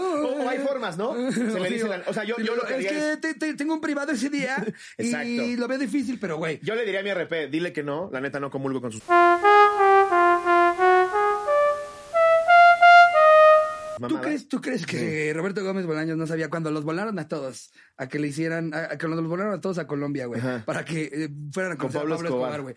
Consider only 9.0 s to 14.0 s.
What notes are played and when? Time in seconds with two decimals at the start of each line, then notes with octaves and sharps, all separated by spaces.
9.10 F4
9.44 G#4
9.78 G4
10.11 F4
10.46 F4
10.79 F#4
11.13 G#4
11.47 D5
12.14 E5
12.48 F5
12.82 F5
13.15 D#5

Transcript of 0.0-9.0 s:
O, o hay formas, ¿no? Se Sí, dice la- o sea, yo, yo lo que Es haría que es- te- te- tengo un privado ese día Exacto. y lo veo difícil, pero güey. yo le diría a mi RP, dile que no, la neta no comulgo con sus